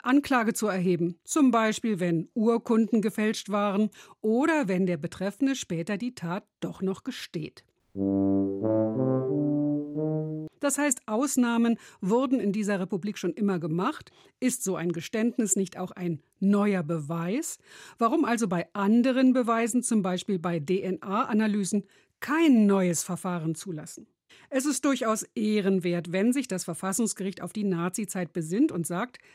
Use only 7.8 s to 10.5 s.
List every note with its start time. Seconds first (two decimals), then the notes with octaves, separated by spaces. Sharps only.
7.96 G2
8.62 A2
8.95 C3
9.29 D3
9.95 D#3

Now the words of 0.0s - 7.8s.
Anklage zu erheben. Zum Beispiel, wenn Urkunden gefälscht waren oder wenn der Betreffende später die Tat doch noch gesteht.